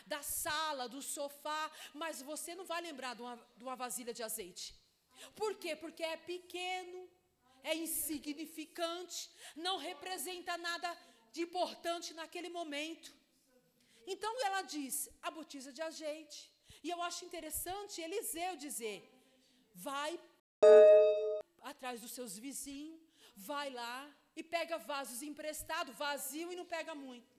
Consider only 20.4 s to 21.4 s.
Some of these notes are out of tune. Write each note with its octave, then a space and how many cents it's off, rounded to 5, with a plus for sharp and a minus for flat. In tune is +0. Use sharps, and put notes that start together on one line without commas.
A4 -35 D#5 +0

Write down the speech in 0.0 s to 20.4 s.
da sala, do sofá, mas você não vai lembrar de uma, de uma vasilha de azeite. Por quê? Porque é pequeno, é insignificante, não representa nada de importante naquele momento. Então ela diz: a botija de azeite. E eu acho interessante Eliseu dizer: vai